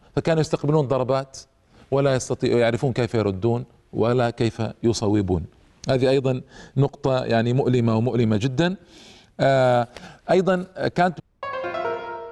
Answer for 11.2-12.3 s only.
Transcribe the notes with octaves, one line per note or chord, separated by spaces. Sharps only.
C#5
C5
F4
E5
A#4